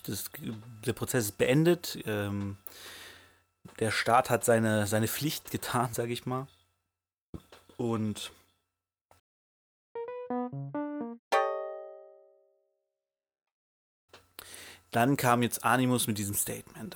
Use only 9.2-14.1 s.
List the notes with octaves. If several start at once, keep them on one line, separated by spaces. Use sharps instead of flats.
A#4
B4
B3
C#3
D4
A#3
G4 A4 C#5 D#5